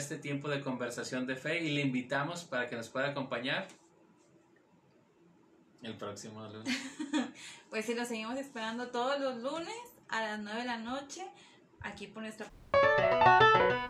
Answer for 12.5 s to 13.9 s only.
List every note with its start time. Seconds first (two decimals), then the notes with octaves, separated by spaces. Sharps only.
12.74 C#5
12.83 A4 D5
12.98 F#3 E5
13.11 B3
13.21 F#4 A5
13.40 A4 A5
13.54 F#3
13.60 B4
13.70 B3